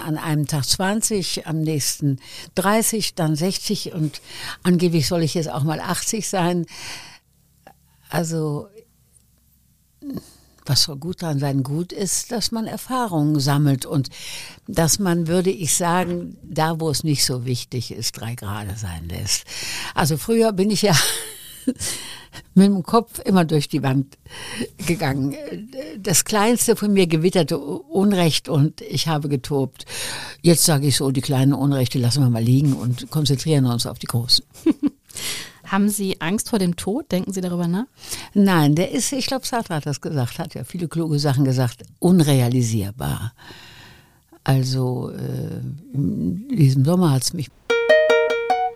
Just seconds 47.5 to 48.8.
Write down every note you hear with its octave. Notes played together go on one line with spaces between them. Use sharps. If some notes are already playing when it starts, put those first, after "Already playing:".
A#4
D#5
A#4
A#4
F#5